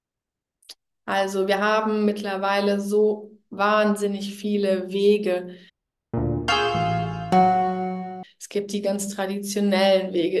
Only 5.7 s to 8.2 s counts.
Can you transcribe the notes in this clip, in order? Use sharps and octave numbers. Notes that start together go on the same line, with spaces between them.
D2 A#2
F4 G#4 F5 C#6 E6 G6
A1
F#3 F#4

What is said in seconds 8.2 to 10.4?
Es gibt die ganz traditionellen Wege.